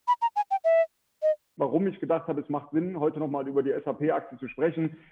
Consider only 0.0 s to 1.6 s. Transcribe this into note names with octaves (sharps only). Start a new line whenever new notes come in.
B5
A#5
G#5
G5
E5
D#5